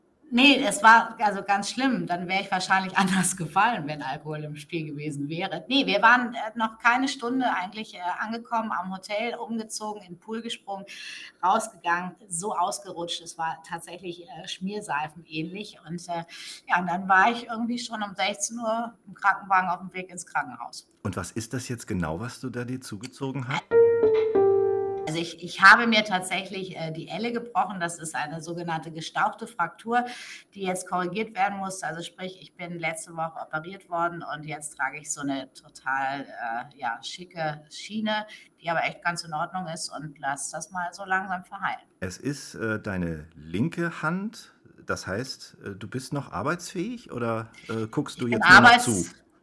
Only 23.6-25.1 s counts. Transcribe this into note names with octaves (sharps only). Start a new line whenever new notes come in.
A#4
A4
G4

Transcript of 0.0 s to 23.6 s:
Nee, es war also ganz schlimm. Dann wäre ich wahrscheinlich anders gefallen, wenn Alkohol im Spiel gewesen wäre. Nee, wir waren äh, noch keine Stunde eigentlich äh, angekommen am Hotel, umgezogen, in den Pool gesprungen, rausgegangen, so ausgerutscht. Es war tatsächlich äh, Schmierseifen ähnlich. Und äh, ja, und dann war ich irgendwie schon um 16 Uhr im Krankenwagen auf dem Weg ins Krankenhaus. Und was ist das jetzt genau, was du da dir zugezogen hast?